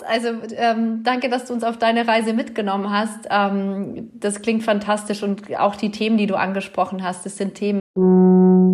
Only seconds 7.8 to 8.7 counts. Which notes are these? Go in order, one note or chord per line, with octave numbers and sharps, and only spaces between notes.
F#3